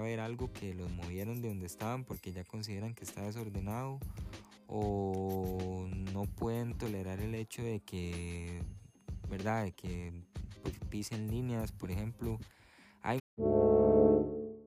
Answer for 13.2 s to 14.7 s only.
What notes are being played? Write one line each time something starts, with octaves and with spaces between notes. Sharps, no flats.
D2 G#2 A3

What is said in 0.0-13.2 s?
ver algo que los movieron de donde estaban porque ya consideran que está desordenado o no pueden tolerar el hecho de que, ¿verdad? De que pues, pisen líneas, por ejemplo. Hay